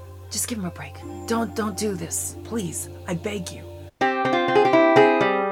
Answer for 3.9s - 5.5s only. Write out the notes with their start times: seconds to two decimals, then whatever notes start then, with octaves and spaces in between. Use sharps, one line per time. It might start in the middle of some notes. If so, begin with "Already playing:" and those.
4.01 C4 G4
4.25 C4
4.33 F4
4.48 C4
4.55 G#4
4.65 G4
4.73 E4
4.96 C4 G#4
5.21 G3